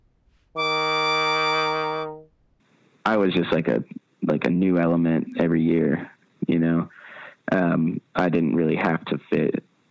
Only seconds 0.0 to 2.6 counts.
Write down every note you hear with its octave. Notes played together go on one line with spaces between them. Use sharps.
D#3 D6